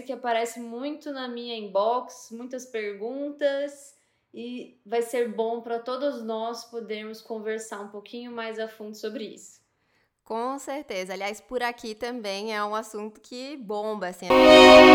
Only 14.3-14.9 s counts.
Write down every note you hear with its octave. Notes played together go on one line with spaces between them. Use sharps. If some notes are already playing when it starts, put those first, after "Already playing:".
Already playing: C4 D#4 F#4
D#5